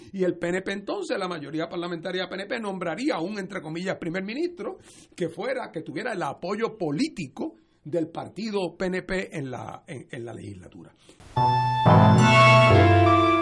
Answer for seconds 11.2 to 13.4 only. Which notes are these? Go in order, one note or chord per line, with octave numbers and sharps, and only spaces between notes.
B2 A5
G#2 B2 D#3 E3 F#3 C4 C6
B2 A3 E5 C#6 F6 F#6
G2 E4 F4 A4 F5
D6